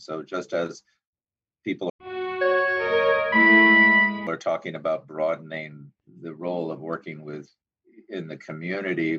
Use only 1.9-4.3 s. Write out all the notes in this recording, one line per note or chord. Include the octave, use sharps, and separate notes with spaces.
F#4
C#5
A#4 D#5
G#3 A3 E4 B5
G#3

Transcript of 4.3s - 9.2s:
are talking about broadening the role of working with in the community